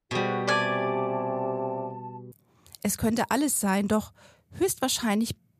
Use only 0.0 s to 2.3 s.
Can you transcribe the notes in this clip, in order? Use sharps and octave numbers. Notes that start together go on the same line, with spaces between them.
B2 G3 F#4 G#4 C5
C3 D5 G#5 A5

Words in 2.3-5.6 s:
Es könnte alles sein, doch höchstwahrscheinlich